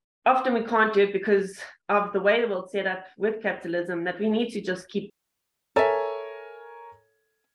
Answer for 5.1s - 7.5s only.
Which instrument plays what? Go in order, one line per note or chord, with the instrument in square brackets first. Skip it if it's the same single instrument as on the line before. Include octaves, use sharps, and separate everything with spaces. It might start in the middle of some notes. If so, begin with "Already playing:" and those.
[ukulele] A4 E5 [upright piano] A#4 C#5 G#5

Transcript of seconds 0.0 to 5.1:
often we can't do it because of the way the world's set up with capitalism that we need to just keep